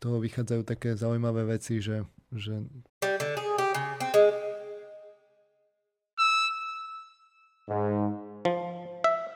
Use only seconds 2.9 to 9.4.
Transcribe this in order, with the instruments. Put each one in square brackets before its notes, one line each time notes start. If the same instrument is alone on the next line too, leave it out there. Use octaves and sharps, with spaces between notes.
[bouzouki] G3
D3
G#4
G4
C#3
C4
G#3
[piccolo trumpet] E6
[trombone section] G#2
[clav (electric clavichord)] F3
E5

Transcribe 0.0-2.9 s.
toho vychádzajú také zaujímavé veci, že, že